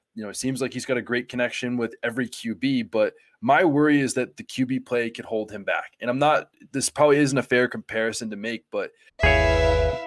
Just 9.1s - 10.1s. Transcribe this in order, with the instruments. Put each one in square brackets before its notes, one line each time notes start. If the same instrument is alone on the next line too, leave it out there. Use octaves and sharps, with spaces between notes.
[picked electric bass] G1 D#2 [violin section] E4 E5 F5 [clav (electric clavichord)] G#4 C#5 [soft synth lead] B4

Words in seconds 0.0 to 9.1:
You know, it seems like he's got a great connection with every QB, but my worry is that the QB play could hold him back. And I'm not, this probably isn't a fair comparison to make, but